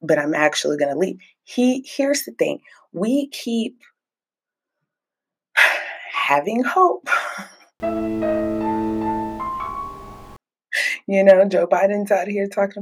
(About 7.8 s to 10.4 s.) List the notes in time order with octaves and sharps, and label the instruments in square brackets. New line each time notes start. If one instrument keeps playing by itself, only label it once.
[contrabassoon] A2 [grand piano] E5
[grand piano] D#5
A5
A5
C6
C#6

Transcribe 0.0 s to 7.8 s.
but I'm actually gonna leave. He here's the thing. We keep having hope.